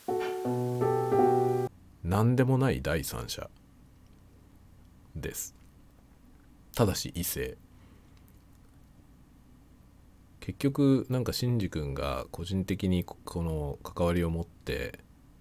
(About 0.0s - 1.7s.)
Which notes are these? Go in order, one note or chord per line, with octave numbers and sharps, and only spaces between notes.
F#4 A4
B2
G4 A4
G4
B2 F#4